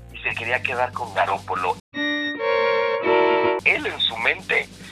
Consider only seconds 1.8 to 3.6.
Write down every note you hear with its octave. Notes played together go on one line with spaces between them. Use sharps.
D4 A#6
A#4 C5 C#5
E4 F#4 A4 A#4 D5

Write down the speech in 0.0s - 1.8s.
y se quería quedar con Garópolo?